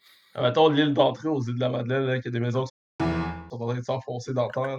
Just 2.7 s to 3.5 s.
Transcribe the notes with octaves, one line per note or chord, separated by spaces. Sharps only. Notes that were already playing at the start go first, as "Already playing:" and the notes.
F1 E2 E3